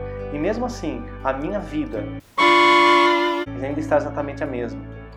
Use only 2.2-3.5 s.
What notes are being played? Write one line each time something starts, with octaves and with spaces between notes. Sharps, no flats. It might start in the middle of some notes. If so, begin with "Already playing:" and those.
D4 F4 B5 C#6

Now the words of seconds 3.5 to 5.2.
ainda está exatamente a mesma.